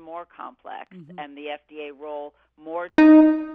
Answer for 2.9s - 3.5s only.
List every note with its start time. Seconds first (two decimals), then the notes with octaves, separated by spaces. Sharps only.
2.98 D#4